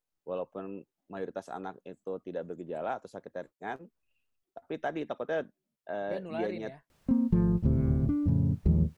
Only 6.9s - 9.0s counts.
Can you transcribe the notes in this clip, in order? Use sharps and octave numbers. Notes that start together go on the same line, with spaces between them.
A#3 C4
G#1 F3 A3
D#1 D2 A2 C3
D4
F2 A2 C#3
A1 D#2 F3 G#3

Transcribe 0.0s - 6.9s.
walaupun mayoritas anak itu tidak bergejala atau sakit ringan, tapi tadi takutnya uh, dia ya?